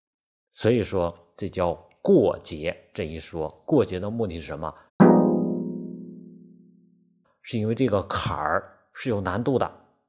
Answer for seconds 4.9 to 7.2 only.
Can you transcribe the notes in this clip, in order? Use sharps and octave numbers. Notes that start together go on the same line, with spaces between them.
F3 G3 G#3 B3 D#4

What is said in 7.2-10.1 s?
是因为这个坎儿是有难度的，